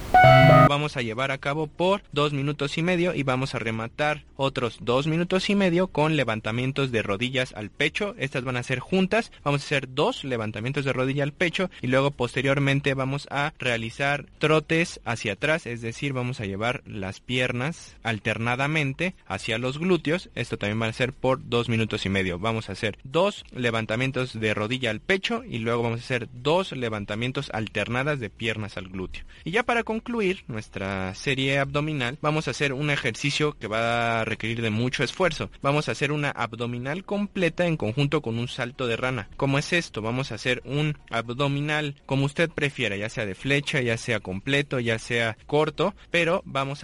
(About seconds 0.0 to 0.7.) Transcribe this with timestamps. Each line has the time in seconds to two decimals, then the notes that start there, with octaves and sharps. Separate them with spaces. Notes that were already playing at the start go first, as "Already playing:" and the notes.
0.14 F#5
0.24 C3 E5
0.42 D#3
0.49 D#5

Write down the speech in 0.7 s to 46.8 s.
vamos a llevar a cabo por dos minutos y medio y vamos a rematar otros dos minutos y medio con levantamientos de rodillas al pecho. Estas van a ser juntas. Vamos a hacer dos levantamientos de rodilla al pecho y luego posteriormente vamos a realizar trotes hacia atrás, es decir, vamos a llevar las piernas alternadamente hacia los glúteos. Esto también va a ser por dos minutos y medio. Vamos a hacer dos levantamientos de rodilla al pecho y luego vamos a hacer dos levantamientos alternadas de piernas al glúteo. Y ya para concluir nuestra serie abdominal, vamos a hacer un ejercicio que va a requerir de mucho esfuerzo. Vamos a hacer una abdominal completa en conjunto con un salto de rana. ¿Cómo es esto? Vamos a hacer un abdominal como usted prefiera, ya sea de flecha, ya sea completo, ya sea corto, pero vamos